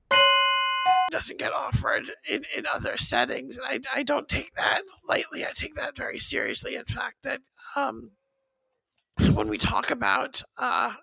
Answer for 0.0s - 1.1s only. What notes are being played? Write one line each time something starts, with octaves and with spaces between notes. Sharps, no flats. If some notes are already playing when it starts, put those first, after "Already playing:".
C#5 C6 F#6 C7 D#7 F#7
F#5